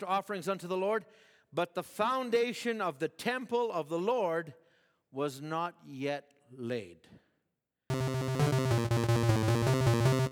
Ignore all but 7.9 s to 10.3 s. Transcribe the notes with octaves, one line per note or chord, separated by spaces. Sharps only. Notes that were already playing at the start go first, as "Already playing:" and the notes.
Already playing: C3
D3
C3
A#2
A#2
A#2
A2
A#2
C3
A#2
C3